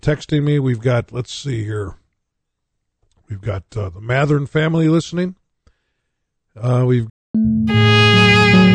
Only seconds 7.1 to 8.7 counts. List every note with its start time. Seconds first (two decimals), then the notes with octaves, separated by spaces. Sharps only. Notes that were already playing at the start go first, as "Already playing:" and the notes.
7.35 A3
7.73 A2 G#4
8.14 F#3
8.54 F#3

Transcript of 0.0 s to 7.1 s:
texting me. We've got, let's see here. We've got uh, the Mathern family listening. Uh, we've